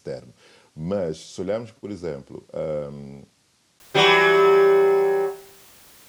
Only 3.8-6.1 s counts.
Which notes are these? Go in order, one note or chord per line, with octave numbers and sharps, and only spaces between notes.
E3 F#3 G3